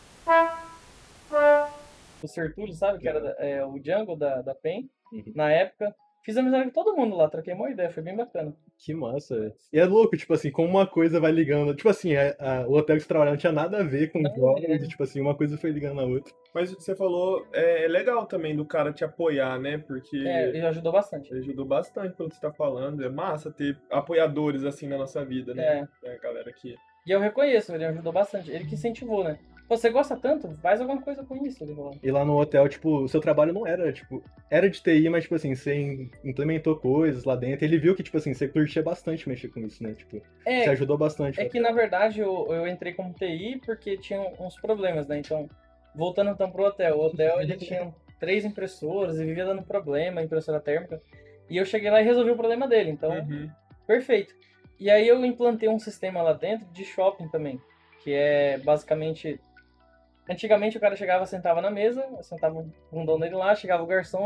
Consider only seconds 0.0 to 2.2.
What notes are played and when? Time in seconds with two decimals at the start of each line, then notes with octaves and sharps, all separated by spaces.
0.28 E4
1.32 D4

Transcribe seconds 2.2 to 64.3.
o Ser Túlio, sabe? Que era da- é, o Jungle da, da PEN, Uhum. na época. Fiz amizade com todo mundo lá, troquei uma ideia, foi bem bacana. Que massa, velho. E é louco, tipo assim, como uma coisa vai ligando. Tipo assim, a- a- o hotel que você trabalhava não tinha nada a ver com Não, jogos, é. tipo assim, uma coisa foi ligando a outra. Mas você falou, é, é legal também do cara te apoiar, né? Porque É, ele ajudou bastante. ele ajudou bastante pelo que você tá falando. É massa ter apoiadores assim na nossa vida, né? É. A galera que. E eu reconheço, ele ajudou bastante. Ele que incentivou, né? Pô, Você gosta tanto? Faz alguma coisa com isso, ele falou. E lá no hotel, tipo, o seu trabalho não era, tipo, era de TI, mas, tipo assim, você implementou coisas lá dentro. Ele viu que, tipo assim, você curtia bastante mexer com isso, né? Tipo, você É, ajudou bastante. é que na verdade eu, eu entrei como TI porque tinha uns problemas, né? Então, voltando então pro hotel. O hotel ele tinha três impressoras e vivia dando problema, impressora térmica. E eu cheguei lá e resolvi o problema dele, então Uhum. Perfeito. E aí eu implantei um sistema lá dentro de shopping também, que é basicamente antigamente o cara chegava, sentava na mesa, sentava um bundão dele lá, chegava o garçom,